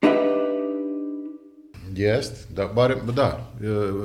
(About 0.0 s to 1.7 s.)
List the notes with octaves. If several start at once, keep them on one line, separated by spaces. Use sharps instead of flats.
D4 D#4 G4 B4 E5 F#5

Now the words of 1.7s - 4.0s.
Jest, da, barem, da, e,